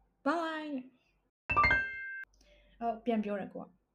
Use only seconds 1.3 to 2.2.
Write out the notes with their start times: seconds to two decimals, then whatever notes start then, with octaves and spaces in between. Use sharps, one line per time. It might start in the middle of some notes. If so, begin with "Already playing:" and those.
1.50 E7
1.57 D6
1.64 C7
1.71 G6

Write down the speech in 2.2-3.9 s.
အော်ပြန်ပြောတယ်ကိုက